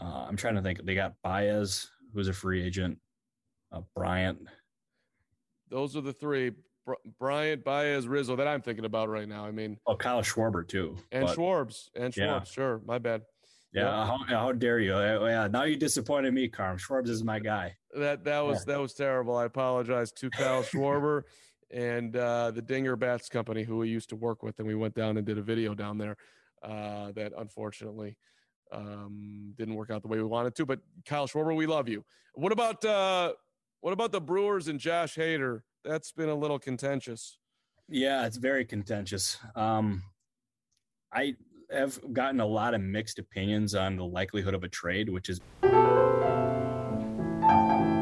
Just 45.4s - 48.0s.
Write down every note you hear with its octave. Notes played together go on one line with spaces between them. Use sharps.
B2 G4
A4
B4
C5
F5
B2 E5
A2
E3
A5
A2 G5
G5
E3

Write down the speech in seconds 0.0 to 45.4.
Uh, I'm trying to think. They got Baez, who's a free agent. Uh, Bryant. Those are the three. Bryant, Baez, Rizzo that I'm thinking about right now. I mean, oh, Kyle Schwarber too, and but, Schwarbs and Schwarbs. Yeah. Sure, my bad. Yeah, yeah. How, how, dare you? Uh, yeah, now you disappointed me, Carm. Schwarbs is my guy. That that was yeah. that was terrible. I apologize to Kyle Schwarber and uh, the Dinger Bats Company, who we used to work with, and we went down and did a video down there. Uh, that unfortunately um, didn't work out the way we wanted to. But Kyle Schwarber, we love you. What about uh, what about the Brewers and Josh Hader? That's been a little contentious. Yeah, it's very contentious. Um, I have gotten a lot of mixed opinions on the likelihood of a trade, which has